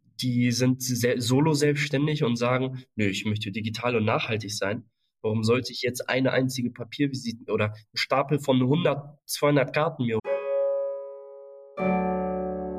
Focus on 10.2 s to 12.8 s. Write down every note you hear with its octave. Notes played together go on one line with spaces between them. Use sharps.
G#4 B4 C#5 G6
D2 F#3 A4 D5